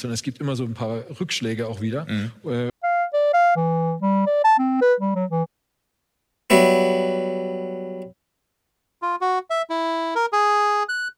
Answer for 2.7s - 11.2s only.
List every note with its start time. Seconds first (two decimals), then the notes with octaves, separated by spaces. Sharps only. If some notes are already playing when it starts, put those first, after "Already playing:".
2.83 F5
3.13 D5
3.34 F5
3.56 E3
4.01 G3
4.26 D5
4.44 A5
4.59 C4
4.81 B4
5.00 G3
5.15 F#3
5.31 E3
6.50 F#3 G3 B3 E4
9.02 F4
9.21 F#4
9.50 E5
9.70 E4
10.15 A#4
10.33 G#4
10.89 F#6